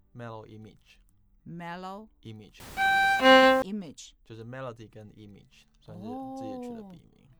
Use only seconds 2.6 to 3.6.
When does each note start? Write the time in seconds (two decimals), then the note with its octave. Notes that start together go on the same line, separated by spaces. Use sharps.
2.78 G5
3.22 C4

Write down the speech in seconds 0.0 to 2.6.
？Mellow Image。Mellow Image。